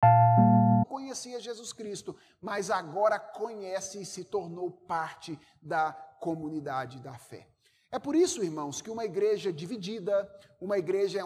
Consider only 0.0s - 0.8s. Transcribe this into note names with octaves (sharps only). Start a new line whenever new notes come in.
A#2 F5 A5
G3 A#3